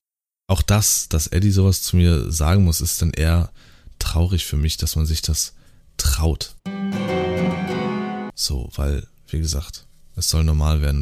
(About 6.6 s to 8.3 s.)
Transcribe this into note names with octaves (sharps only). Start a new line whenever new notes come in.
G3
A2 D3 D4 G4 C5 C#5
F2 D#4 F#4 C5
A2 C#3 E3 F#3 G3 A#3
D#4 G5
C3 G#3 B3 F#4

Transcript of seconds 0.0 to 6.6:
auch das, dass Eddie sowas zu mir sagen muss, ist dann eher traurig für mich, dass man sich das traut.